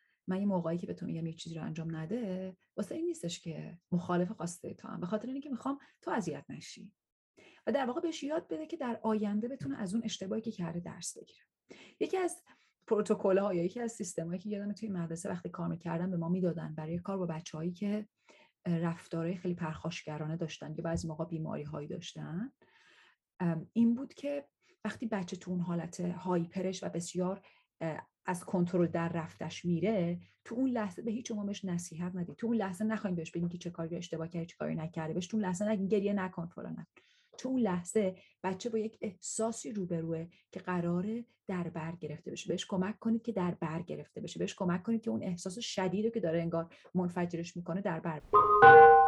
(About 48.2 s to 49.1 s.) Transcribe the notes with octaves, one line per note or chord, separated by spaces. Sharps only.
G#4 C6 D#6
A#4 G5 C6 F#6